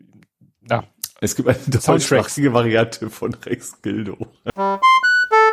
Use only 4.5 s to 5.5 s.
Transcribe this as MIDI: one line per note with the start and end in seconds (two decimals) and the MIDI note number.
4.58 4.75 55
4.83 4.97 84
5.03 5.23 90
5.32 5.49 69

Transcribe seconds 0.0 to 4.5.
na, es gibt eine deutschsprachige Variante von Rex Gildo.